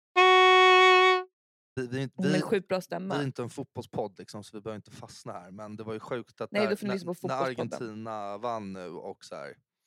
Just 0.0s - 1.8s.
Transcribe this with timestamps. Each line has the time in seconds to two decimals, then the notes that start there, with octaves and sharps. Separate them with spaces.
0.17 F#4